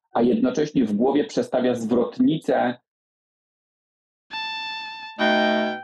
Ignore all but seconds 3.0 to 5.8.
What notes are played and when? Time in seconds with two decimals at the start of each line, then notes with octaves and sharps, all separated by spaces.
4.32 A5
5.19 B2 A3 D#4 G5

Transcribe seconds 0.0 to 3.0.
a jednocześnie w głowie przestawia zwrotnicę